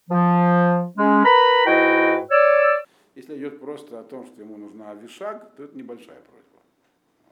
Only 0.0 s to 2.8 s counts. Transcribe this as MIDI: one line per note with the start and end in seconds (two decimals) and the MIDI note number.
0.10 0.84 53
0.97 1.22 56
0.97 1.22 61
1.24 1.63 70
1.24 1.63 71
1.24 1.63 82
1.24 1.63 83
1.66 2.19 44
1.66 2.19 64
1.66 2.19 66
1.66 2.19 71
1.66 2.19 75
1.66 2.19 79
2.31 2.76 73
2.31 2.76 74
2.31 2.76 88